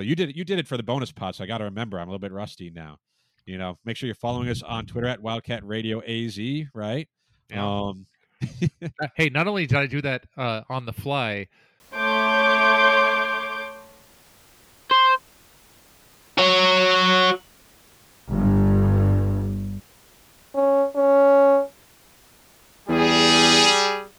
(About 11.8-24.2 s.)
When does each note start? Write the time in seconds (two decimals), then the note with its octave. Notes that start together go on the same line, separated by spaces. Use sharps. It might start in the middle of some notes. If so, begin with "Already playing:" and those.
11.97 A3 C#5 C6 D6 G6
14.91 C5
16.38 F#4 C#5
18.31 G1 G2
20.55 C#4
20.96 C#4
22.89 E2 G3 G#4